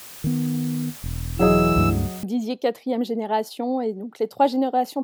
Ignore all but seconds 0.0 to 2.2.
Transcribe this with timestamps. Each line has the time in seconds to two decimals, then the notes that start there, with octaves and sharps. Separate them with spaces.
0.24 D#3 B3
1.04 E1
1.39 E3 F#3 G#4 D#5 E6
1.76 C#2 G2 A3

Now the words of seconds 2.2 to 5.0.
disiez quatrième génération, et donc les trois générations